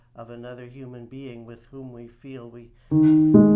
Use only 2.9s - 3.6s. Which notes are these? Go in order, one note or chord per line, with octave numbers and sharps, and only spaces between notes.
D#3
G#3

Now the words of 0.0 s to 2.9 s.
of another human being with whom we feel we